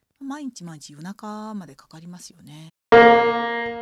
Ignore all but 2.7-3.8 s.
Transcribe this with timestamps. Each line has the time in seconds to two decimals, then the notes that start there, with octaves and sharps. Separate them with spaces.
2.92 A#3